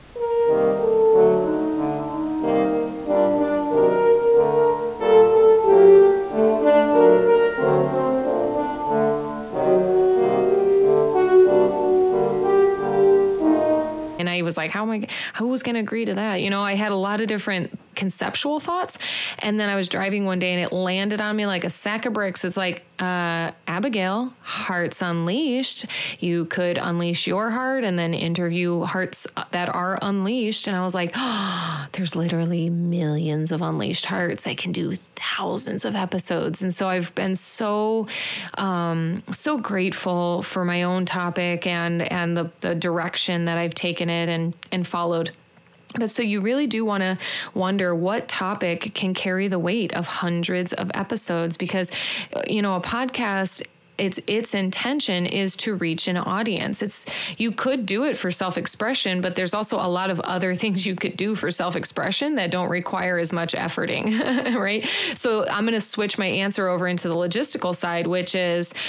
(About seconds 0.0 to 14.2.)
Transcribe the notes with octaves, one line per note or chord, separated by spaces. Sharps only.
A#4
C3 D#3 G3 A#3
A4
D3 F#3 A3
D#4
D3 A3
D#4
C3 D#3 G3 A#3
A#2 G3 A#3 D4
D4
C3 D#3 F#3 A#4
D3 A3 A#4
A#2 G3 A#3 A4
A4
A2 F#3 A#3 G4
D3 A3
D4
A#2 F#3 A3 A#4
A#4
D3 F#3 A3 C4
C4
A#2 A3 D4
D4
D3 A3
C3 D#3 F#3
F#4
C3 D#3 G3 A#3
G4
D3 A3
F#4
C3 G3 A#3 D4
F#4
D3 G3 A#3
G4
D3 G3 A#3 G4
A#2 A3 D#4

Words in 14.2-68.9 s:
And I was like, how am I, who was going to agree to that? You know, I had a lot of different conceptual thoughts. And then I was driving one day and it landed on me like a sack of bricks. It's like, uh, Abigail, Hearts Unleashed. You could unleash your heart and then interview hearts that are unleashed. And I was like, oh, there's literally millions of unleashed hearts. I can do thousands of episodes. And so I've been so, um, so grateful for my own topic and, and the, the direction that I've taken it and, and followed. But so you really do want to wonder what topic can carry the weight of hundreds of episodes because, uh, you know, a podcast its its intention is to reach an audience. It's you could do it for self-expression, but there's also a lot of other things you could do for self-expression that don't require as much efforting, right? So I'm going to switch my answer over into the logistical side, which is